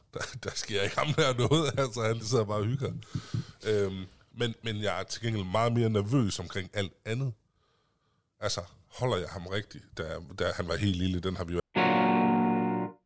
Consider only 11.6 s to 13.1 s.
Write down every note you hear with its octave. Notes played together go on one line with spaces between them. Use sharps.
A#2 F#3 A#3 D4 F4 C#5